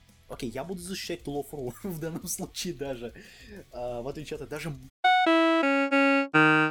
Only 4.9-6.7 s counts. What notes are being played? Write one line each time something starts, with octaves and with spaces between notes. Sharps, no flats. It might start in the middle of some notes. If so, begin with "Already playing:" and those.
F#5
E4
C#4
C#4
D#3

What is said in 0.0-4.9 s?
Окей, я буду защищать Ru в данном случае даже. А, в отличие от даже,